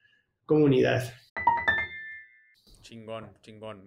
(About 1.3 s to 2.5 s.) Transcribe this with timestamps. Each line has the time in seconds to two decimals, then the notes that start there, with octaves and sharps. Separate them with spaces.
1.37 B6
1.47 A#5
1.57 B6
1.68 A6
1.78 C7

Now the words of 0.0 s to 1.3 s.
comunidad.